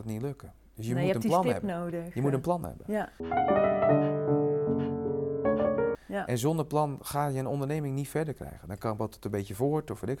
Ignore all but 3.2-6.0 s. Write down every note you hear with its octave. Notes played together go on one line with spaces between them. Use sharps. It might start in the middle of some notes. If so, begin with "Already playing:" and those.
Already playing: E2
F5
F#5
G3 D5
D#5
E5
E5
D3 D#5
D3
F#1
C#3
D2 C#5
D5
C#5
A#4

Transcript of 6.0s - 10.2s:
ja. En zonder plan ga je een onderneming niet verder krijgen. Dan kan wat het een beetje voort of weet ik